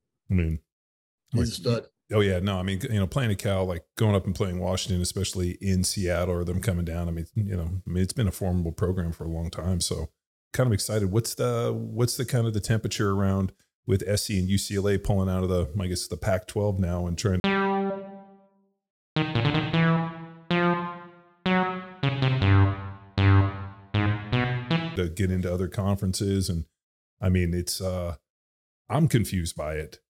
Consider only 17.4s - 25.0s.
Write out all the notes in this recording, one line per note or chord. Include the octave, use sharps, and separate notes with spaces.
G3
D#3
A#2
D3
D#3
E3
F3
F#3
C#3
C3
G2
G2
G#2
B2
E3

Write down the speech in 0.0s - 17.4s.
I mean, he's a stud. Oh yeah, no, I mean, you know, playing at Cal, like going up and playing Washington, especially in Seattle or them coming down. I mean, you know, I mean, it's been a formidable program for a long time. So kind of excited. What's the what's the kind of the temperature around with SC and UCLA pulling out of the I guess the Pac-12 now and trying